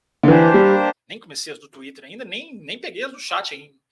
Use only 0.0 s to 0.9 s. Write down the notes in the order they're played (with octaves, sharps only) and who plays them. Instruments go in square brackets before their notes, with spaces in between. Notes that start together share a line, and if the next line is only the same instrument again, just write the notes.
[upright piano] D3
[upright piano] E3 [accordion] A#3 D4 G4 C5
[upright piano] G3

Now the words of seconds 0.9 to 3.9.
Nem comecei as do Twitter ainda, nem, nem peguei as do chat